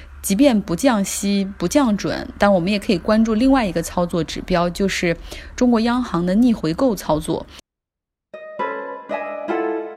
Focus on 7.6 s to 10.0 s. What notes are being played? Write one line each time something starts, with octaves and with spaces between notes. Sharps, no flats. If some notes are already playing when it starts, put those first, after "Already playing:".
D#5
C#4 A4 B4 C5
D4 D#5 E5 G#5
E4 F4 A4 F#5